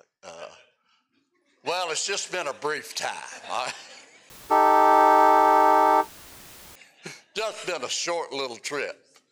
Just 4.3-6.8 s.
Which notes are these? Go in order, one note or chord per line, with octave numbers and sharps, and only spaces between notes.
D#4 G4 A4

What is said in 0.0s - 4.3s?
uh, well, it's just been a brief time.